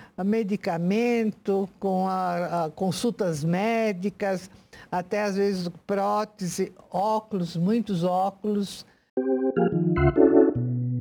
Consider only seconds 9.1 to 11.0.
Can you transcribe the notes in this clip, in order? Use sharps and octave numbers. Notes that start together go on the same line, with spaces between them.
C4 G4
F3 A#3 G4 G#4 F5
D#3 F3
D2 C#3 F4 E5 F#5 C6
C#4 D4 E4 F#4 A4
B2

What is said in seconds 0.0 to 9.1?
medicamento, com a, a consultas médicas, até às vezes prótese, óculos, muitos óculos,